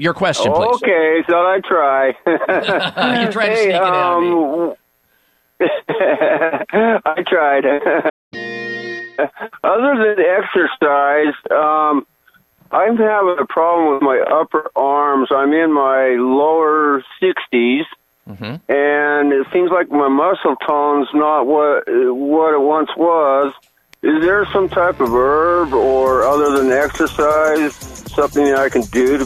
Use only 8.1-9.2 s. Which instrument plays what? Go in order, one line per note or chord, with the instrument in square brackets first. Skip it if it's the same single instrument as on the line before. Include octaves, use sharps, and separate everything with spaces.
[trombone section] B2 G#3 A#3 [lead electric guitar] F4 [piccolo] A#6